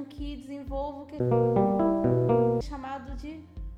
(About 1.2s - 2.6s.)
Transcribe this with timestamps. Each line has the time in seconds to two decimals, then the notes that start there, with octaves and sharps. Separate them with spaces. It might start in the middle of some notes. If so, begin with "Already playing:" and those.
Already playing: B2
1.31 A#3
1.56 G3
1.80 E4
2.04 B2
2.29 A#3